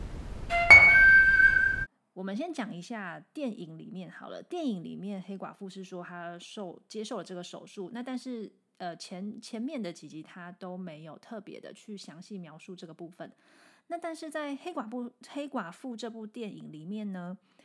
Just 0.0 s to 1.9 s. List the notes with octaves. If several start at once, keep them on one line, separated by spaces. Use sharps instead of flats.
F5
F#5 C#7
G6